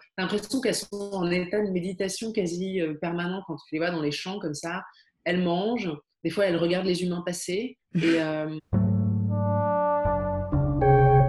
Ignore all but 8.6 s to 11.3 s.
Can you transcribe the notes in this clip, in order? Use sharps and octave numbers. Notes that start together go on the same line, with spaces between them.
G#2 F#3 A3
D4
F#1 F#2
E1 C#2 C#3 D4
C3 G#4 C#5 G5